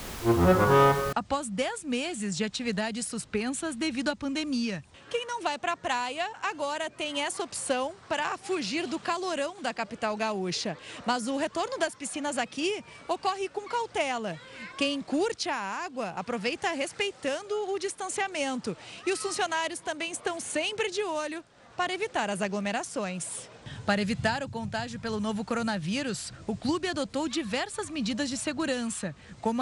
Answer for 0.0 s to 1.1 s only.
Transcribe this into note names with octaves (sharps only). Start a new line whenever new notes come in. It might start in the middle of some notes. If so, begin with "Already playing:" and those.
A#2
F2
F#3
G#2
C#3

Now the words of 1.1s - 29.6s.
após 10 meses de atividades suspensas devido à pandemia. Quem não vai para a praia agora tem essa opção para fugir do calorão da capital gaúcha. Mas o retorno das piscinas aqui ocorre com cautela. Quem curte a água aproveita respeitando o distanciamento. E os funcionários também estão sempre de olho para evitar as aglomerações. Para evitar o contágio pelo novo coronavírus, o clube adotou diversas medidas de segurança, como